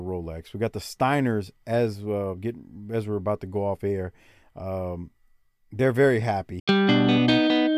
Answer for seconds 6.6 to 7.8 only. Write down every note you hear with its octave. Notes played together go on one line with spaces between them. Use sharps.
G3
B2 D4
B3
B3 D#4
B3